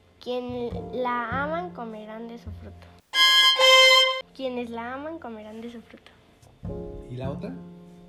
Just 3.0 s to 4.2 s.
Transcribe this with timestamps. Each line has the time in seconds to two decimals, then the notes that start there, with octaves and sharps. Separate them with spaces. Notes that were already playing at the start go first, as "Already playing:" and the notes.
3.15 C6 G#6
3.57 C5 C6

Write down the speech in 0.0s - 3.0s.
Quienes la aman comerán de su fruto.